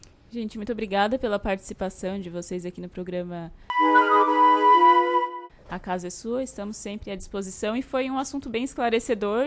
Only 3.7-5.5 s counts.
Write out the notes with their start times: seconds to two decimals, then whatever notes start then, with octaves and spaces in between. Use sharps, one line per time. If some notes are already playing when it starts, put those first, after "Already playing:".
Already playing: B5
3.78 D#4 G#4 B4
3.94 F#6
4.02 F6
4.10 D#6
4.18 D6
4.26 D#4 G#4 B4 B5
4.73 F4 B4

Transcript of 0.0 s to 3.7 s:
Gente, muito obrigada pela participação de vocês aqui no programa